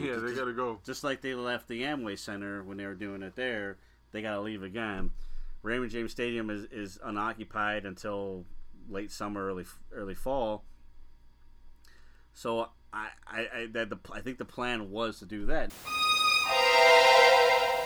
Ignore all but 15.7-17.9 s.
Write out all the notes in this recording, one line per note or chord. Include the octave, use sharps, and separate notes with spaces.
D#6
B4 C5 E5 F5 G5 A#5